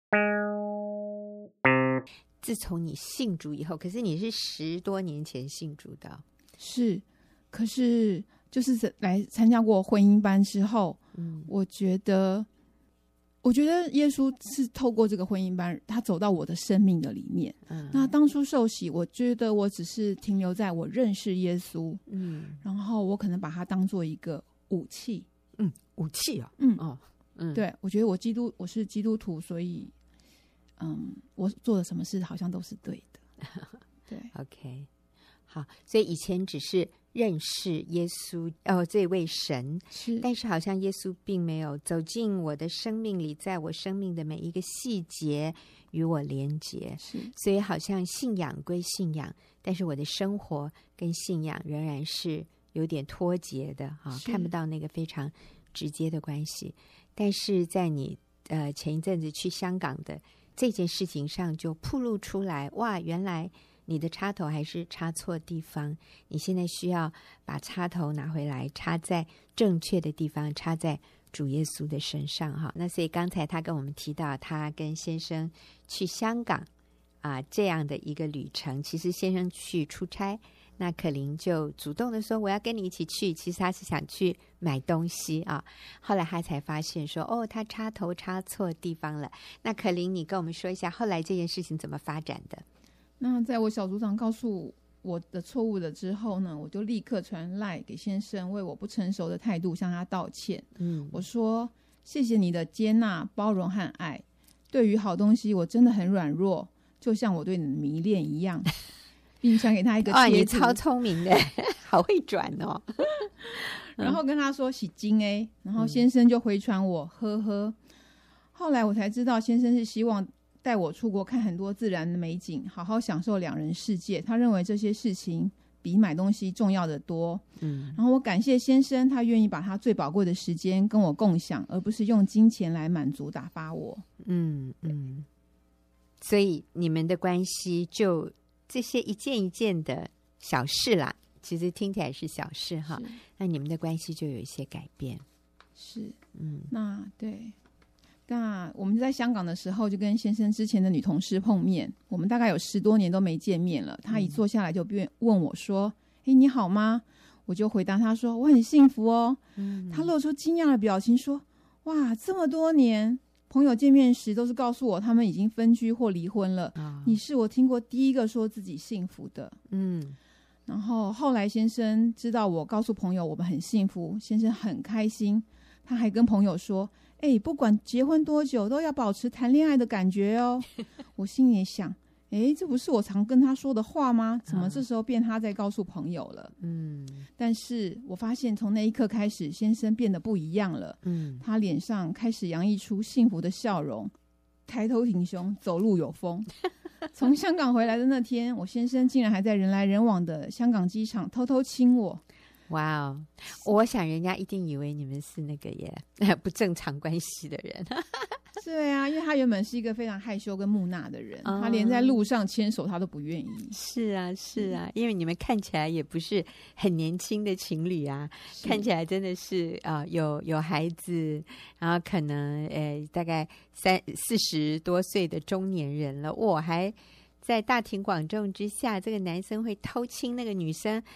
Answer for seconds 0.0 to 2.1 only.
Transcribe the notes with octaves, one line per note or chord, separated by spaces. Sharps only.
G#3
C3